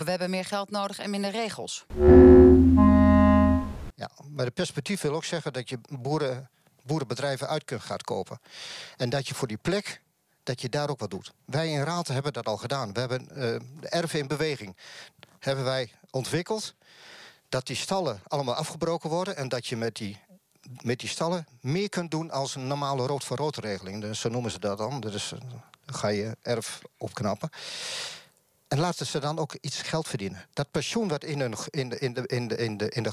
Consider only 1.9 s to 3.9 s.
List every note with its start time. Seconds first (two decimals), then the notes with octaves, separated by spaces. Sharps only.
1.94 D2
2.08 E2 C4
2.77 G#3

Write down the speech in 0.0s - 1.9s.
we hebben meer geld nodig en minder regels.